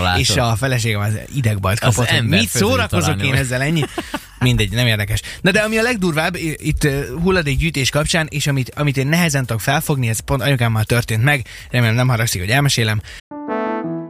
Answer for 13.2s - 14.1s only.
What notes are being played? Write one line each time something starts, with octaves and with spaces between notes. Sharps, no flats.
D4
A3 B3
E4
E3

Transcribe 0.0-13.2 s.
látod? és a feleségem az idegbajt Az kapott, hogy ember mit szórakozok én ezzel ennyi. Mindegy, nem érdekes. Na de ami a legdurvább itt hulladékgyűjtés kapcsán, és amit, amit én nehezen tudok felfogni, ez pont anyukámmal történt meg, remélem nem haragszik, hogy elmesélem.